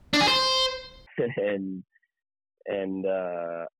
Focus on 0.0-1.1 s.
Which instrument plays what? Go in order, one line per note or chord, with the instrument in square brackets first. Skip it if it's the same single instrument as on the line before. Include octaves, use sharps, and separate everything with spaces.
[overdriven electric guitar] D4
G#4
C5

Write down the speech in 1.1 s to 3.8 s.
and and uh,